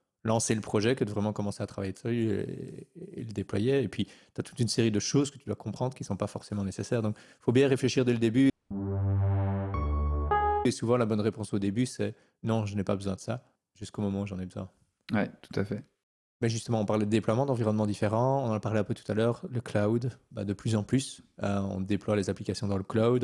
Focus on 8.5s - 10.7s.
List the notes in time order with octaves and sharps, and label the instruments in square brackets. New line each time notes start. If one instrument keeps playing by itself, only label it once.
[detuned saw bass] G2
[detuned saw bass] D2 [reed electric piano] C#6
[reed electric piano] G#4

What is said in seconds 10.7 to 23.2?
Et souvent, la bonne réponse au début, c'est non, je n'ai pas besoin de ça, jusqu'au moment où j'en ai besoin. Ouais, tout à fait. Ben, justement, on parlait de déploiement d'environnements différents. On en a parlé un peu tout à l'heure. Le cloud, bah, de plus en plus, euh, on déploie les applications dans le cloud